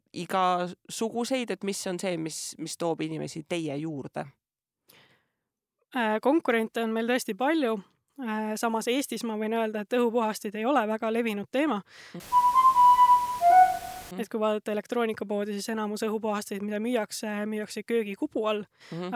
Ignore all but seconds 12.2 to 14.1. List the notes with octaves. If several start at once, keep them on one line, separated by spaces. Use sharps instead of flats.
B5
C6
B5
F5
F#5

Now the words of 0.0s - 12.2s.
igasuguseid, et mis on see, mis, mis toob inimesi teie juurde? Äh, konkurente on meil tõesti palju samas Eestis ma võin öelda, et õhupuhastid ei ole väga levinud teema mm.